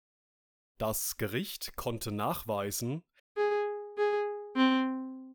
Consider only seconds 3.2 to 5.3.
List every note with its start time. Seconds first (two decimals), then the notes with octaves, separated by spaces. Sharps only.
3.37 G#4
3.97 G#4
4.56 C4